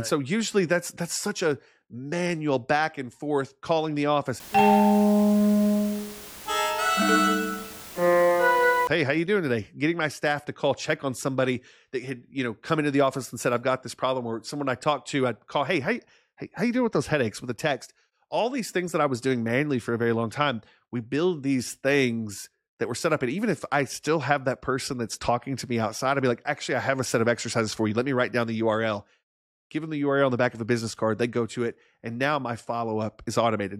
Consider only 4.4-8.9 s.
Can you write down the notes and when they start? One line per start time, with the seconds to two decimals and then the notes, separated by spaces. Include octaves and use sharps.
4.54 G#3 G5 A5
6.48 D#4 G#4 A4
6.78 E5 F#5
6.97 G3 A3 D#4
7.09 D#4 A4
7.97 F3
8.40 B4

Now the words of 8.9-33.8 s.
Hey, how you doing today? Getting my staff to call check on somebody that had, you know, come into the office and said I've got this problem or someone I talked to, I'd call, "Hey, hey, hey how you doing with those headaches?" with a text. All these things that I was doing manually for a very long time, we build these things that were set up. And even if I still have that person that's talking to me outside, I'd be like, actually, I have a set of exercises for you. Let me write down the URL give them the URL on the back of a business card. They go to it. And now my follow up is automated.